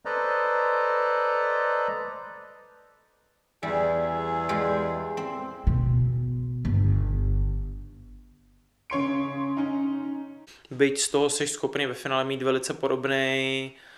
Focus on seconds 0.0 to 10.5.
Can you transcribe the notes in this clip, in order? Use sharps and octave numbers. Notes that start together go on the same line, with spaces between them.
A4 B4 C5 D5 D#5 A#5
E2 G3 E4 G#4
G3 G#3 F4
C4
B2
G1
C#3 C#5 C6 D7
C#4 D#4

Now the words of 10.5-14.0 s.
byť z toho jsi schopný ve finále mít velice podobný